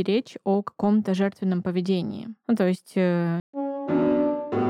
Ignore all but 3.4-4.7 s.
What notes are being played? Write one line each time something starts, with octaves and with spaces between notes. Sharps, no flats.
C#4
F#2 E3 B3 D4 F#4
A2 G3 B3 F#4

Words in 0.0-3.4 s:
речь о каком-то жертвенном поведении. Ну, то есть, э,